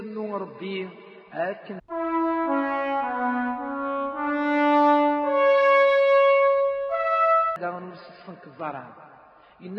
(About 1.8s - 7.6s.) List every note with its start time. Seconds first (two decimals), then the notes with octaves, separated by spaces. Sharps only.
1.91 E4
2.47 C#4
3.02 B3
3.58 C#4
4.14 D4
5.25 C#5
6.91 E5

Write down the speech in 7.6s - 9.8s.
دا نرسسن كزارع إن